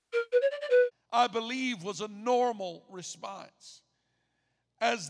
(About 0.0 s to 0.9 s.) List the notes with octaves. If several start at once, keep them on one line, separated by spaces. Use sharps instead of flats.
A#4
B4
C#5
D5
D5
B4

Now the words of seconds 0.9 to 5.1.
I believe, was a normal response. As